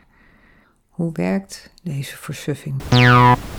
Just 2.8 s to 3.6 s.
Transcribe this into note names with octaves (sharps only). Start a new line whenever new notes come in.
B2